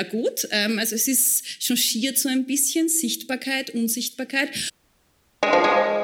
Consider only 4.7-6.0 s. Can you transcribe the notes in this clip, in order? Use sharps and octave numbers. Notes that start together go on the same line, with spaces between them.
G#3
F3
G#3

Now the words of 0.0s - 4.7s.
gut. Ähm, also es ist changiert so ein bisschen Sichtbarkeit, Unsichtbarkeit